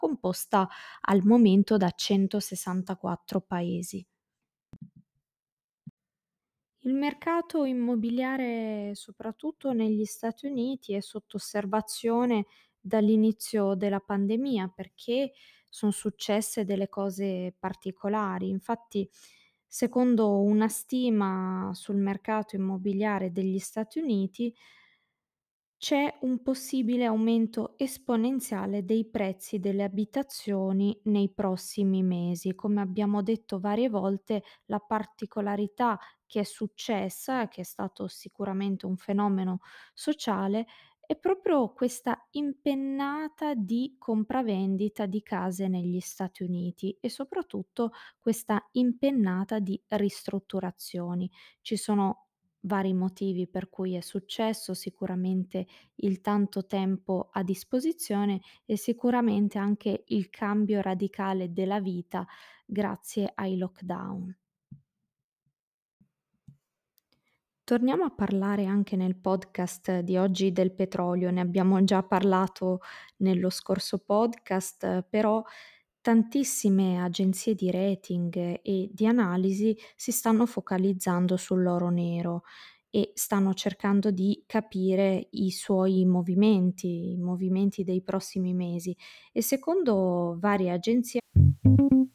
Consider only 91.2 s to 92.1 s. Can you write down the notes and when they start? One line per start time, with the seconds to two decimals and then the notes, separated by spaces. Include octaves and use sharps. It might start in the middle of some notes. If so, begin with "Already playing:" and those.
91.36 F#2 C#3
91.65 G#2 C4
91.79 C#4
91.91 C4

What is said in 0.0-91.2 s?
composta al momento da 164 paesi. Il mercato immobiliare, soprattutto negli Stati Uniti, è sotto osservazione dall'inizio della pandemia perché son successe delle cose particolari. Infatti, secondo una stima sul mercato immobiliare degli Stati Uniti, c'è un possibile aumento esponenziale dei prezzi delle abitazioni nei prossimi mesi. Come abbiamo detto varie volte, la particolarità che è successa, che è stato sicuramente un fenomeno sociale, è proprio questa impennata di compravendita di case negli Stati Uniti e soprattutto questa impennata di ristrutturazioni. Ci sono vari motivi per cui è successo, sicuramente il tanto tempo a disposizione e sicuramente anche il cambio radicale della vita grazie ai lockdown. Torniamo a parlare anche nel podcast di oggi del petrolio, ne abbiamo già parlato nello scorso podcast, però tantissime agenzie di rating e di analisi si stanno focalizzando sull'oro nero e stanno cercando di capire i suoi movimenti, i movimenti dei prossimi mesi e secondo varie agenzie,